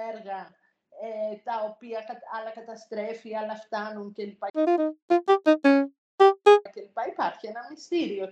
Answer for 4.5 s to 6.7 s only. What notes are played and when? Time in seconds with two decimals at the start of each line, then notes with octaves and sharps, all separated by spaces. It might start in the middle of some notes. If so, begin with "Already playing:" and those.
4.56 D#4
4.66 F4
4.78 D#4
5.11 F4
5.28 G4
5.47 D#4
5.64 C#4
6.20 G4
6.46 G#4